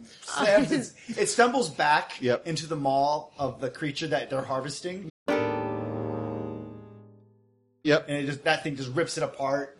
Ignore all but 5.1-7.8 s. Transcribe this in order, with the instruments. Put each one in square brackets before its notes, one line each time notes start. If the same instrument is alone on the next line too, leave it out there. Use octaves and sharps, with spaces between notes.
[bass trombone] D#2 [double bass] A2 G#3 [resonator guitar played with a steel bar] B3 G4 A4 [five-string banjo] D4 A#4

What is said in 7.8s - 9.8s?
Yep. And it just that thing just rips it apart.